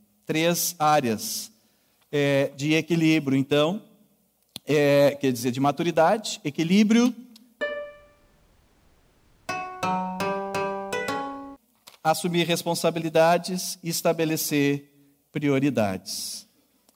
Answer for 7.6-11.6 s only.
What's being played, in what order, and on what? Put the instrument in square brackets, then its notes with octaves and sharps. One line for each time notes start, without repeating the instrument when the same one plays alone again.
[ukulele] D5
[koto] F#4
F#3
G3
G3
B4
C#4